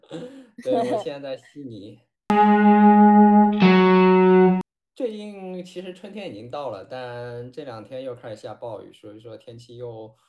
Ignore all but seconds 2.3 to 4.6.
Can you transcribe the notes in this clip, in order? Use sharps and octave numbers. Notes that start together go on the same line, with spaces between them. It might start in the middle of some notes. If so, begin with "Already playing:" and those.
Already playing: G#3
F#3